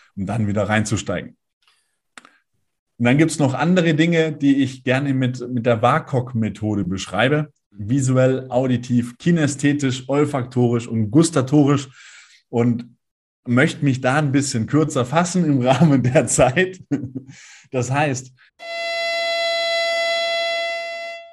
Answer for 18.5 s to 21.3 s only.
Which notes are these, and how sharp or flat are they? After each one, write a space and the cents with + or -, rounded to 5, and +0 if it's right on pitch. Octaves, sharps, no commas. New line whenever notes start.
E5 +40